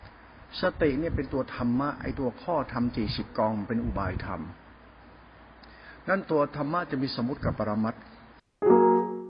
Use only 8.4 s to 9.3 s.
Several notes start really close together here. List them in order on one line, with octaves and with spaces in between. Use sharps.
G#4 F#3 A#3